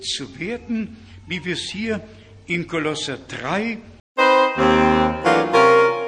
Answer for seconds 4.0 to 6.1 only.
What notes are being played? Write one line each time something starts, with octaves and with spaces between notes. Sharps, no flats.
C4 D#4 B4 C5
D#2 C4
E3 F#3 A3 A#3 D4 F4
C3 C#4 F4 A#4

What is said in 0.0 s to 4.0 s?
zu werden, wie wir es hier in Kolosser 3